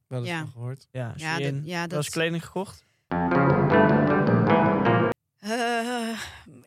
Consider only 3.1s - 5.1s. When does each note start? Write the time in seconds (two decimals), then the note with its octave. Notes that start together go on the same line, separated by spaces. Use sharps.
3.11 F2
3.31 C#3 F3
3.50 G1
3.70 G2 E3 A3
3.89 D2
4.07 D3 G3
4.27 A#1
4.47 G#2 E3
4.66 C2
4.85 A#2 F3 A#3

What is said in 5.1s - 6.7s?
Eh,